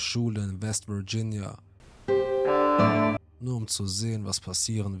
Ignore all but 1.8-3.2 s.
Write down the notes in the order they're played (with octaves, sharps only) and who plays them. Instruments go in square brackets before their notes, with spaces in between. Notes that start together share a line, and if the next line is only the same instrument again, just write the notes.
[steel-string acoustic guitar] G4 C5
[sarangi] D3
[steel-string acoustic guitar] A2 A3 D5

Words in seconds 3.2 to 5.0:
nur um zu sehen, was passieren